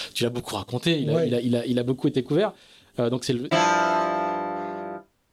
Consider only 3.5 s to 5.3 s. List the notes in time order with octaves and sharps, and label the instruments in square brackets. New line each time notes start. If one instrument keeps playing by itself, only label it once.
[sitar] G2 F3 E4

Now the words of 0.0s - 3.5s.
tu l'as beaucoup raconté, il a, il, a, il, a, il, a, beaucoup été couvert. Euh, donc, c'est le,